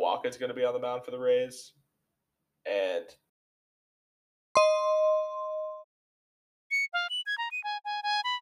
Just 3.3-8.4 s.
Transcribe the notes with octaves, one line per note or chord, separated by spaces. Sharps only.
D#5 C6
C#7
F5
F#7
G#6
A#5
D#7
G#5
G#5
G#5
B5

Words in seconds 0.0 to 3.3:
Wacha is going to be on the mound for the Rays. And